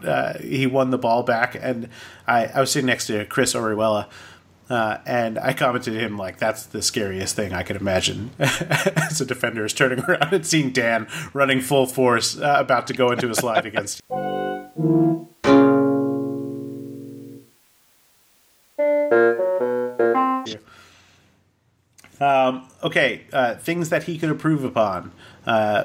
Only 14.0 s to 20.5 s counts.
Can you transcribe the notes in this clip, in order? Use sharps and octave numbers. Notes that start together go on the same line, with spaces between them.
G1 C5 F#5
D#3 F3 A#3 E4
A#2 C#3 C#4 F4
D4
A#2
F#3
B2
A#2
C4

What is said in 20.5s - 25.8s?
you. Um, okay, uh, things that he could improve upon.